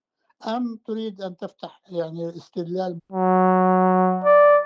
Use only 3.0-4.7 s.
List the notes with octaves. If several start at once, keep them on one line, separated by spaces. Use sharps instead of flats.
F#3
D5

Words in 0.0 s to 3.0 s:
أم تريد أن تفتح يعني استدلال